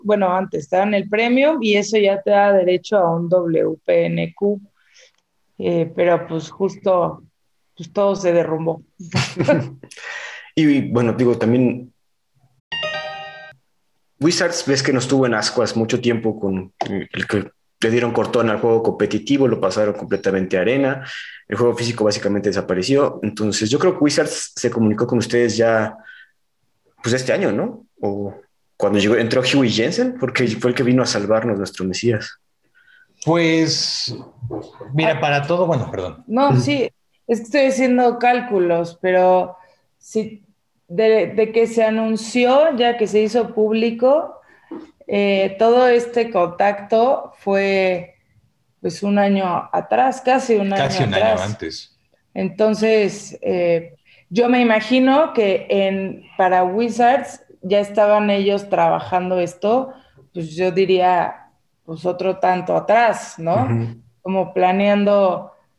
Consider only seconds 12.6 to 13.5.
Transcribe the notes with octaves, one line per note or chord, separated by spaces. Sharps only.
A#5
D#5
G5